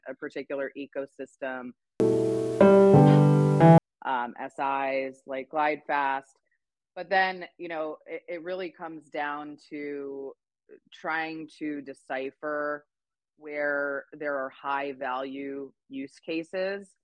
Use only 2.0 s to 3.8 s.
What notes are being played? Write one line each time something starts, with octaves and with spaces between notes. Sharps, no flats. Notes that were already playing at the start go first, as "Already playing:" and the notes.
Already playing: B2 G3 A3 E4
G3
D3 B3 G4
E3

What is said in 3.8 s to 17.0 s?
um, SIs like GlideFast. but then you know it, it really comes down to trying to decipher where there are high value use cases